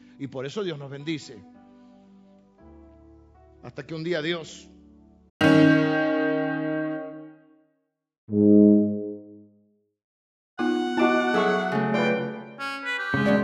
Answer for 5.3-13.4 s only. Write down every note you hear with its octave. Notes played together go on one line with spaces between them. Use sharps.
D#3 C#4
G#2
B3 D#4 F4 F#5
B3 E4 F#4 D#5 A5 D6
F#3 G#4 A4 E5 C#6
C#3 A3
F4 B4 D5 G5
C#4
B4
G4
C#3 G#3
E2 F#4 D5